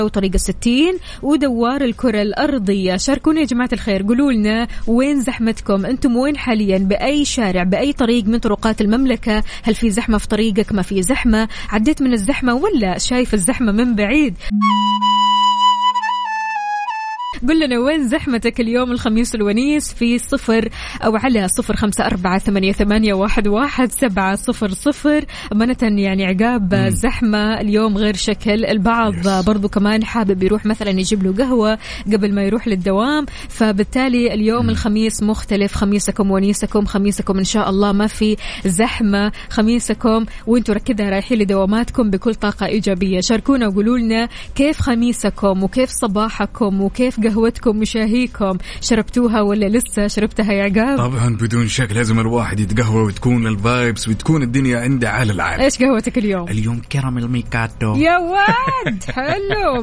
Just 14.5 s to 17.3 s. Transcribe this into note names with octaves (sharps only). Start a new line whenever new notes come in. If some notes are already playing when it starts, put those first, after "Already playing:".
Already playing: G#3
C#6
B5
B5
B5
A5
B5
A5
G#5
B5
A5
B5